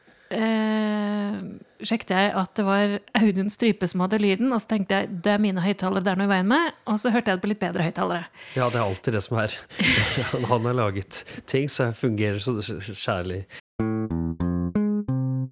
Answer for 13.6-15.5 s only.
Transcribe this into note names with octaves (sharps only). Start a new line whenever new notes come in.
A2
E2
F2
G#3
C3